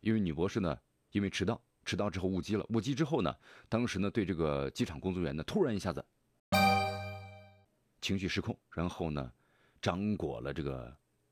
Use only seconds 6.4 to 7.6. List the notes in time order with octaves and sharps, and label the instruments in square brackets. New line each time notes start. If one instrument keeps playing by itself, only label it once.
[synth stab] G2 D#5 G5 D7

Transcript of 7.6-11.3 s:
情绪失控，然后呢。掌果了这个